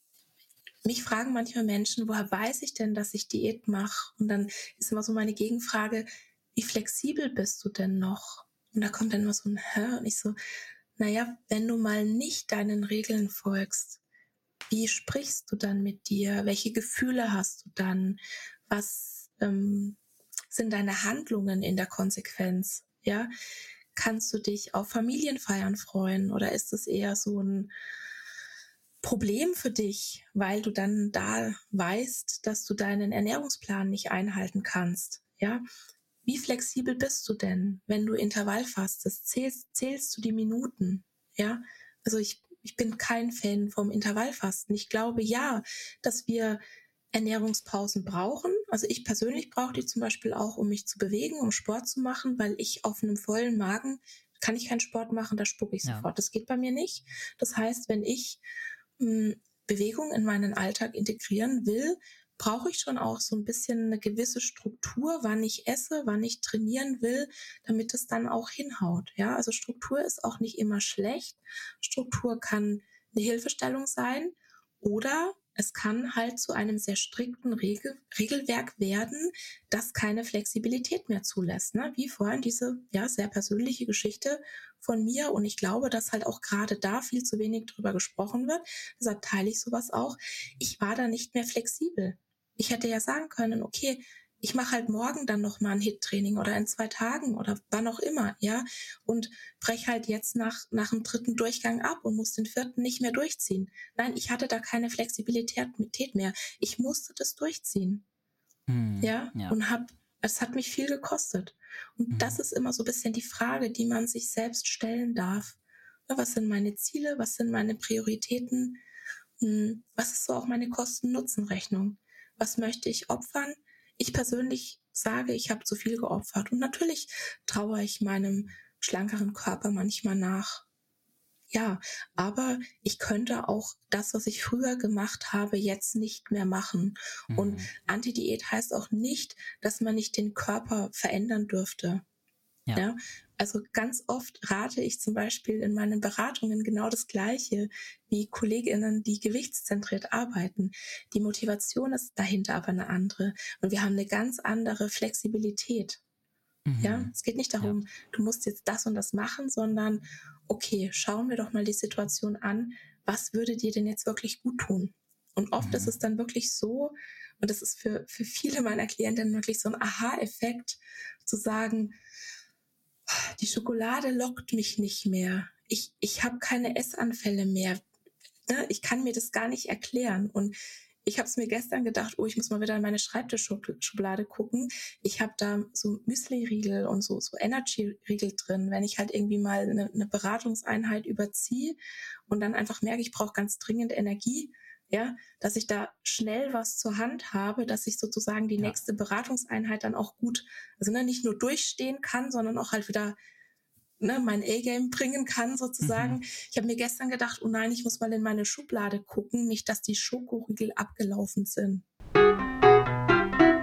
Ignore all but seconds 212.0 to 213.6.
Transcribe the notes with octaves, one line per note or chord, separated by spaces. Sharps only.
G3 F#4 G#4
C4
B2 F#4 G#4
B2
G3 F4 G4
C4
E4 F#4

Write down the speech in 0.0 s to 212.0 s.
mich fragen manchmal Menschen, woher weiß ich denn, dass ich Diät mache? Und dann ist immer so meine Gegenfrage, wie flexibel bist du denn noch? Und da kommt dann immer so ein Hör und ich so, naja, wenn du mal nicht deinen Regeln folgst, wie sprichst du dann mit dir? Welche Gefühle hast du dann? Was ähm, sind deine Handlungen in der Konsequenz? Ja, kannst du dich auf Familienfeiern freuen oder ist es eher so ein Problem für dich, weil du dann da weißt, dass du deinen Ernährungsplan nicht einhalten kannst? Ja, wie flexibel bist du denn, wenn du Intervall fastest? Zählst, zählst du die Minuten? Ja, also ich ich bin kein Fan vom Intervallfasten. Ich glaube ja, dass wir Ernährungspausen brauchen. Also ich persönlich brauche die zum Beispiel auch, um mich zu bewegen, um Sport zu machen, weil ich auf einem vollen Magen kann ich keinen Sport machen, da spucke ich ja. sofort. Das geht bei mir nicht. Das heißt, wenn ich mh, hm, Bewegung in meinen Alltag integrieren will, brauche ich schon auch so ein bisschen eine gewisse Struktur, wann ich esse, wann ich trainieren will, damit es dann auch hinhaut. Ja, also Struktur ist auch nicht immer schlecht. Struktur kann eine Hilfestellung sein oder es kann halt zu einem sehr strikten Regel Regelwerk werden, das keine Flexibilität mehr zulässt. Ne? Wie vorhin diese ja sehr persönliche Geschichte von mir und ich glaube, dass halt auch gerade da viel zu wenig drüber gesprochen wird. Deshalb teile ich sowas auch. Ich war da nicht mehr flexibel. Ich hätte ja sagen können, okay, ich mache halt morgen dann noch mal ein Hit-Training oder in zwei Tagen oder wann auch immer, ja, und brech halt jetzt nach nach dem dritten Durchgang ab und muss den vierten nicht mehr durchziehen. Nein, ich hatte da keine Flexibilität mehr. Ich musste das durchziehen, hm, ja? ja, und hab es hat mich viel gekostet. Und hm. das ist immer so ein bisschen die Frage, die man sich selbst stellen darf. Was sind meine Ziele? Was sind meine Prioritäten? Was ist so auch meine Kosten-Nutzen-Rechnung? Was möchte ich opfern? Ich persönlich sage, ich habe zu viel geopfert. Und natürlich traue ich meinem schlankeren Körper manchmal nach. Ja, aber ich könnte auch das, was ich früher gemacht habe, jetzt nicht mehr machen. Mhm. Und Anti-Diät heißt auch nicht, dass man nicht den Körper verändern dürfte. Ja. ja. Also ganz oft rate ich zum Beispiel in meinen Beratungen genau das Gleiche wie Kolleginnen, die gewichtszentriert arbeiten. Die Motivation ist dahinter aber eine andere. Und wir haben eine ganz andere Flexibilität. Mhm. Ja, es geht nicht darum, ja. du musst jetzt das und das machen, sondern okay, schauen wir doch mal die Situation an. Was würde dir denn jetzt wirklich gut tun? Und oft mhm. ist es dann wirklich so, und das ist für, für viele meiner Klientinnen wirklich so ein Aha-Effekt, zu sagen, die Schokolade lockt mich nicht mehr. Ich, ich habe keine Essanfälle mehr. Ne? Ich kann mir das gar nicht erklären. Und ich habe es mir gestern gedacht, oh, ich muss mal wieder in meine Schreibtischschublade gucken. Ich habe da so Müsli-Riegel und so, so Energy-Riegel drin. Wenn ich halt irgendwie mal eine, eine Beratungseinheit überziehe und dann einfach merke, ich brauche ganz dringend Energie, ja, dass ich da schnell was zur Hand habe, dass ich sozusagen die ja. nächste Beratungseinheit dann auch gut, also ne, nicht nur durchstehen kann, sondern auch halt wieder ne, mein A-Game bringen kann sozusagen. Mhm. Ich habe mir gestern gedacht, oh nein, ich muss mal in meine Schublade gucken, nicht, dass die Schokoriegel abgelaufen sind.